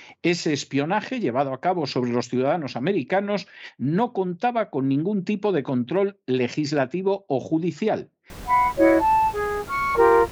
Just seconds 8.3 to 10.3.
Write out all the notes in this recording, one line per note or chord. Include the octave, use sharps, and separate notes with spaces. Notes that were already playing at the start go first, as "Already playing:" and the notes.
F5 F#5 B5
E4 F#4 C#5 D#5
A5
G#4
C#6 F6
F4 G4 A#4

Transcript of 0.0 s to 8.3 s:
ese espionaje llevado a cabo sobre los ciudadanos americanos no contaba con ningún tipo de control legislativo o judicial